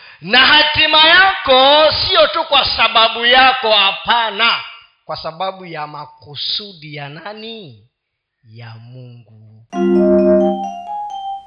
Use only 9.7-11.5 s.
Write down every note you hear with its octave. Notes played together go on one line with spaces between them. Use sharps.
G3 C4 F4 F5
D#5
D#5
G5
F5
G#5
G5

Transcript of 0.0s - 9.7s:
Na hatima yako sio tu kwa sababu yako hapana. Kwa sababu ya makusudi ya nani? Ya mungu.